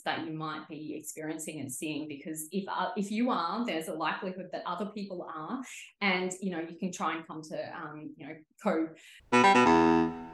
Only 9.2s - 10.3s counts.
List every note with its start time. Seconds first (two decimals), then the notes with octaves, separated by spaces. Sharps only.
9.32 B2
9.43 G3
9.54 B2
9.65 E2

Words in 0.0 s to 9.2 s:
that you might be experiencing and seeing, because if uh, if you are, there's a likelihood that other people are, and you know, you can try and come to um, you know co